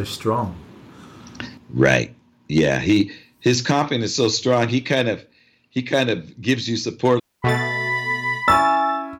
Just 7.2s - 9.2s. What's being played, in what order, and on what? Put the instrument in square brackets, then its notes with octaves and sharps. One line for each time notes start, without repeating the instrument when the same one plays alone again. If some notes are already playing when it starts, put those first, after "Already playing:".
[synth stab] B2 A3 A6 [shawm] B5
[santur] C#4 E4 G#5 [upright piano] E6 [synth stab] A6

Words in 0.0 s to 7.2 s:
strong. Right. Yeah. He his comping is so strong. He kind of he kind of gives you support.